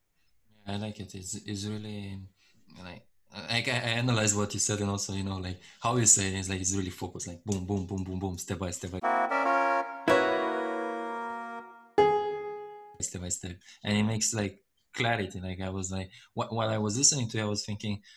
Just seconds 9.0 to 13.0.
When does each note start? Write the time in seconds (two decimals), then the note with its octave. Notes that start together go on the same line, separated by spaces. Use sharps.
9.03 A#3 C4 E4 F#4
9.30 C#4 A#4 D5 E5
9.45 C#4 F4 A#4 C#5
10.08 A#3 E4 F#4 A#4 B4 C#5 E5
11.98 G#4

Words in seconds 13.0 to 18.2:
step by step and it makes like clarity like i was like wh- while i was listening to it i was thinking